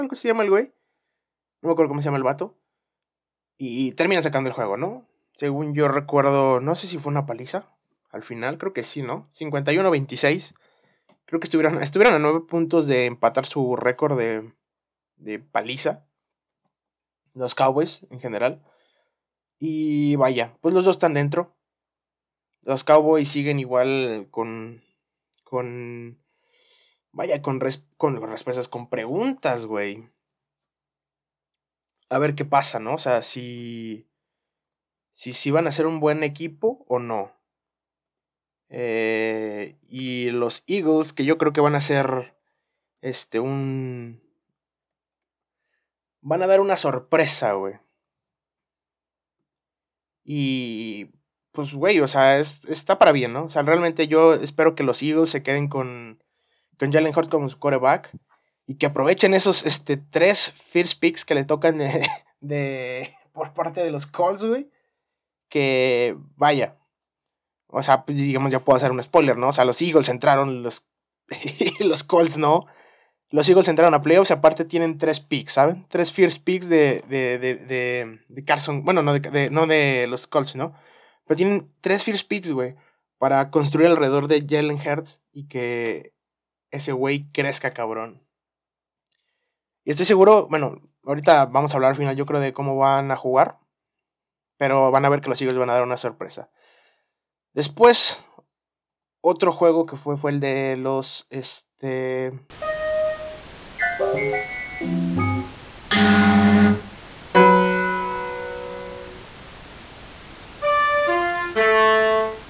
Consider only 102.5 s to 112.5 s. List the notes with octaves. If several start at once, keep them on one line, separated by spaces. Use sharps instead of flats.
D#5
F5 F#6 G6 A6 B6 C7
G4 C5 D5 D#5 F5 F#5
D3 G#4 C5 C7 C#7
F#5 B6 C#7
F3 C4 E4
G2 C4 F#4 G#5 D#6 C#7
G2 G#3
F#3 B4
D5
F4
A3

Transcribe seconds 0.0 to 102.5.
algo se llama el güey. No me acuerdo cómo se llama el vato. Y terminan sacando el juego, ¿no? Según yo recuerdo, no sé si fue una paliza. Al final, creo que sí, ¿no? 51-26. Creo que estuvieron, estuvieron a 9 puntos de empatar su récord de, de paliza. Los Cowboys en general. Y vaya, pues los dos están dentro. Los Cowboys siguen igual con. con. Vaya, con, con respuestas, con preguntas, güey a ver qué pasa, ¿no? O sea, si, si, si van a ser un buen equipo o no. Eh, y los Eagles, que yo creo que van a ser este, un... Van a dar una sorpresa, güey. Y pues, güey, o sea, está para bien, ¿no? O sea, realmente yo espero que los Eagles se queden con, con Jalen Hurts como su quarterback y que aprovechen esos este, tres first picks que le tocan de, por parte de los Colts, güey. Que vaya. O sea, pues digamos, ya puedo hacer un spoiler, ¿no? O sea, los Eagles entraron, los, los Colts no. Los Eagles entraron a playoffs y aparte tienen tres picks, ¿saben? Tres first picks de, de, de, de, Carson. Bueno, no de, no de los Colts, ¿no? Pero tienen tres first picks, güey. Para construir alrededor de Jalen Hurts y que ese güey crezca, cabrón. Y estoy seguro, bueno, ahorita vamos a hablar al final, yo creo, de cómo van a jugar. Pero van a ver que los Eagles van a dar una sorpresa. Después, otro juego que fue fue el de los este,